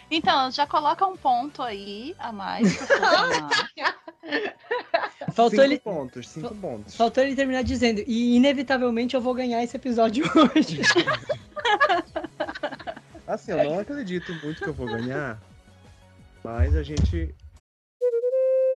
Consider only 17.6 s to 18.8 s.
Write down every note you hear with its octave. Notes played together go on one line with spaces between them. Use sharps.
B4
A#4
B4
C5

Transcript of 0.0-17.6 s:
Então, já coloca um ponto aí a mais Faltou cinco ele... pontos, cinco pontos. Faltou ele terminar dizendo, e inevitavelmente eu vou ganhar esse episódio hoje. assim, eu não acredito muito que eu vou ganhar, mas a gente,